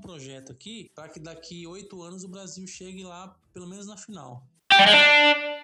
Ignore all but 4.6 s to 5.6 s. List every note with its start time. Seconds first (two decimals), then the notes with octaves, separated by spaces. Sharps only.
4.72 G4
4.79 G3
4.86 G#3
4.93 D4